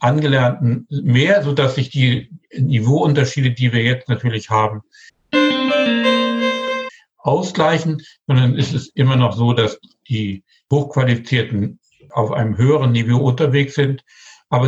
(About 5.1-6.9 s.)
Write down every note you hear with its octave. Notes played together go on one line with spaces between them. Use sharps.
D4 C5
C4
C4 D5
A#3
C5
C5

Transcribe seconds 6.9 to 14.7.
ausgleichen, sondern ist es immer noch so, dass die Hochqualifizierten auf einem höheren Niveau unterwegs sind. Aber